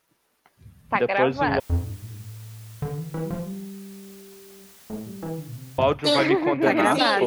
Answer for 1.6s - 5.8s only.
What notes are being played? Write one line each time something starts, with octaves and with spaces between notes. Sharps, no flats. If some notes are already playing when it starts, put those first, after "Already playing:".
F2
A2
G2
A2
G2
A2
D3
E3
E3
G3
F3
G3
A2
G3
E3
D3
A#2
C3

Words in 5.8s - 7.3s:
o áudio vai me condenar, gravado.